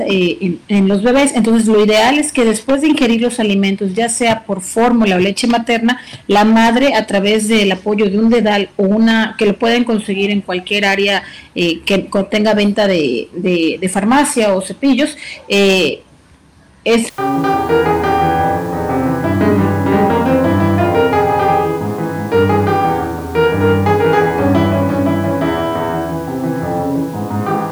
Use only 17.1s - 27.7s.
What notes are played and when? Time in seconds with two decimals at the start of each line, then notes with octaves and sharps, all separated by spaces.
17.18 C#3 G4
17.35 E3
17.44 G4
17.52 E2
17.69 E3 A#4
17.86 E2 G#4
18.03 E2 G4
18.21 E3
18.38 F2
18.55 F2
18.73 E2
18.89 C3
19.06 E3
19.23 G2 E4
19.41 G2 G#3
19.58 E3 G3
19.74 C#3
19.86 G3
19.92 F2 G#3
20.09 F2 A#3
20.26 E3 C4
20.44 G2 E4
20.60 E3 E4
20.78 F2 F4
20.95 C3 A#4
21.12 F2 G#4
21.29 F2 G#4
21.39 G4
21.46 E3 G#4
21.63 E3
21.80 G#2
21.98 E3
22.16 G#2
22.32 G2 A#4
22.49 E3 G#4
22.66 E3 G4
22.84 E2
23.00 E2
23.18 E2
23.35 E3 A#4
23.52 G2
23.61 A#4
23.69 E3
23.86 E3 G#4
24.00 A#4
24.04 E3
24.13 G#4
24.21 E2
24.38 G2 C#4
24.55 E3 E4
24.72 E3 C#4
24.89 G2 C#4
25.06 E3 E4
25.24 E3 C#4
25.41 E2 E4
25.58 E2
25.75 E2
25.92 E3
26.09 E3
26.27 C3
26.44 E3
26.62 F2
26.78 C#3
26.95 E3
27.13 G#2
27.30 G#2
27.46 E3 G4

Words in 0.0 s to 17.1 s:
en los bebés. Entonces, lo ideal es que después de ingerir los alimentos, ya sea por fórmula o leche materna, la madre, a través del apoyo de un dedal o una que lo pueden conseguir en cualquier área eh, que tenga venta de, de, farmacia o cepillos, eh, es